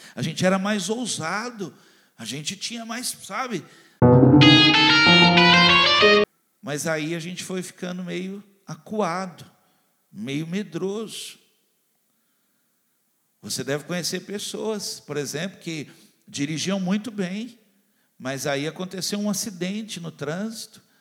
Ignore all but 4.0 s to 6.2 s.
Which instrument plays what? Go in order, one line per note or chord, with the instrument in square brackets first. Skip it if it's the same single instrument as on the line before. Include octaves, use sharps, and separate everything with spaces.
[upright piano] B2
C3
C#3
D3
[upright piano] D#3 [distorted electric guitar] G#4
[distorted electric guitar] A4
A#4
[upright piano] F3
F3
[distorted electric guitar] B4
C5
C#5
D5
[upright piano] G#3 [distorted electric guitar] D#5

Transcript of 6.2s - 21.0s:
Mas aí a gente foi ficando meio acuado, meio medroso. Você deve conhecer pessoas, por exemplo, que dirigiam muito bem, mas aí aconteceu um acidente no trânsito,